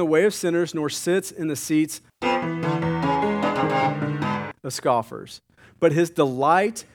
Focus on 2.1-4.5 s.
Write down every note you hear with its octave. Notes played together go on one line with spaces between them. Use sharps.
F2 F3 B3
E3
D3 E3
E2
C#3 C#4
G#3
B2 D4
C3
D#3
C3
D3
D3
G#2 B2